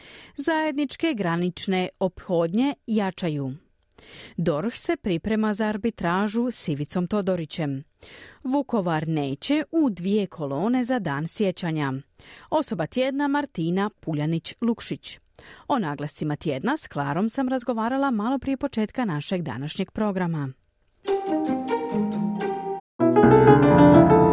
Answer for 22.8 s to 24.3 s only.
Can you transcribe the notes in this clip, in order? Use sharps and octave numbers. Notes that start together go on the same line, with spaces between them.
B2 E4
G#4
C2
A4
D3 G#4
D4
F2
D4
C#2 E4
A4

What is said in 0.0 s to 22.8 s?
Zajedničke granične ophodnje jačaju. DORH se priprema za arbitražu s Ivicom Todorićem. Vukovar neće u dvije kolone za dan sjećanja. Osoba tjedna Martina Puljanić-Lukšić. O naglascima tjedna s Klarom sam razgovarala malo prije početka našeg današnjeg programa.